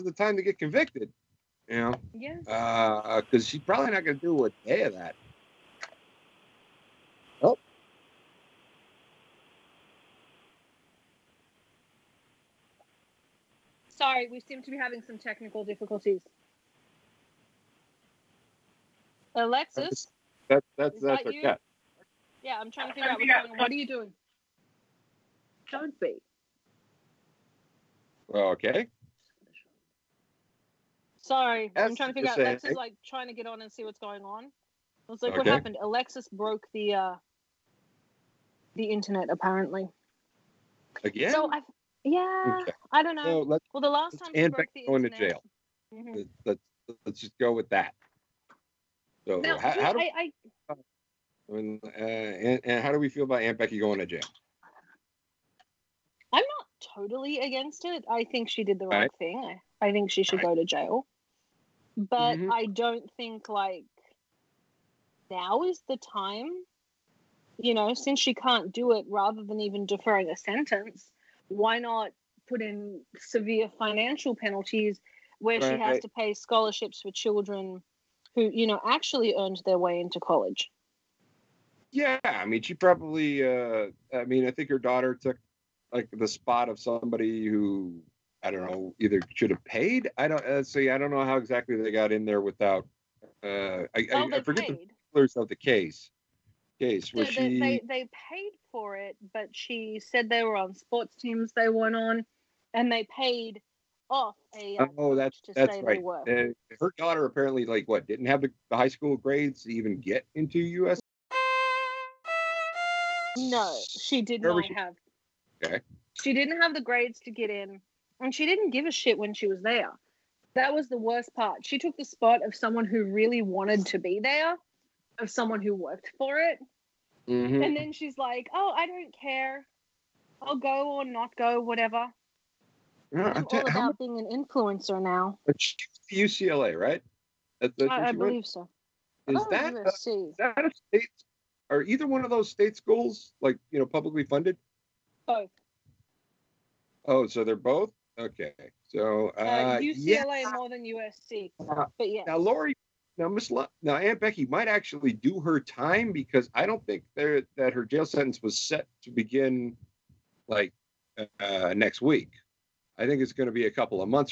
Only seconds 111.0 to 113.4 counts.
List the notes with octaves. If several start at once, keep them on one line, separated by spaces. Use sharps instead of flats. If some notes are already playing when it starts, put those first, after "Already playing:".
C5
E5
F5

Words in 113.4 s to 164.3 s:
No, she did not she- have. Okay. She didn't have the grades to get in, and she didn't give a shit when she was there. That was the worst part. She took the spot of someone who really wanted to be there, of someone who worked for it, Mhm. and then she's like, "Oh, I don't care. I'll go or not go, whatever." I'm all about being an influencer now. much she went to UCLA, right? That, that's where I, I went? believe so. Is oh, that a, USC. is that a state? Are either one of those state schools like you know publicly funded? Both. Oh, so they're both okay. So Uh, uh, UCLA yeah. more than USC. Uh, But yeah. Now, Lori, now Miss, Lo- now Aunt Becky might actually do her time because I don't think there that her jail sentence was set to begin like uh, next week. I think it's going to be a couple of months